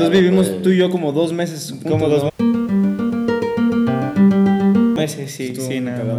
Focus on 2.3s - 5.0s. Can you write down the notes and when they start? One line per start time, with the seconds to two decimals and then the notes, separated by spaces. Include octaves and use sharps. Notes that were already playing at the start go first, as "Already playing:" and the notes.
2.39 A#3
2.54 A#3
2.69 G3
2.83 D4
2.99 A#3
3.12 A#3
3.28 A#4
3.42 A#4
3.57 A#3
3.72 A#3
3.87 C3
4.02 D4
4.16 G3
4.31 G3
4.46 G4
4.60 G3
4.75 A#3